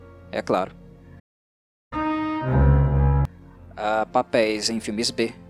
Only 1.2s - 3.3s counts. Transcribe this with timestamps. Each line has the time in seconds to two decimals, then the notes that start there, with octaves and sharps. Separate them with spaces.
1.93 D#4
2.45 C#2 C3
2.90 C#2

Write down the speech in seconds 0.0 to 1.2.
é claro,